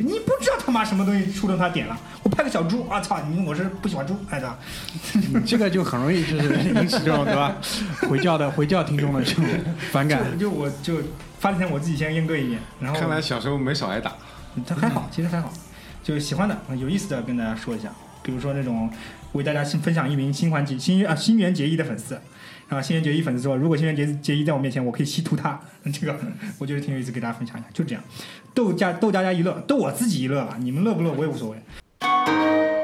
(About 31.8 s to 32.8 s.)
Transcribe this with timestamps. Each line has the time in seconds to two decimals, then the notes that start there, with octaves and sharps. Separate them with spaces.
32.02 B3 F#5 C#6
32.26 G#2 D#4 A#4
32.40 D#5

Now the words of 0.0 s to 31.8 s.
你不知道他妈什么东西触动他点了，我拍个小猪，啊操，你我是不喜欢猪，哎操，你这个就很容易就是引起这种对吧？回教的回教听众的这种反感。就就我就发之前我自己先阉割一遍，然后看来小时候没少挨打。这还好，其实还好，就是喜欢的、有意思的跟大家说一下，比如说那种为大家新分享一名新环节新啊新垣结衣的粉丝，然后新垣结衣粉丝说，如果新垣结结衣在我面前，我可以吸吐他，这个我觉得挺有意思，给大家分享一下，就这样，逗家逗大家一乐，逗我自己一乐啊，你们乐不乐我也无所谓，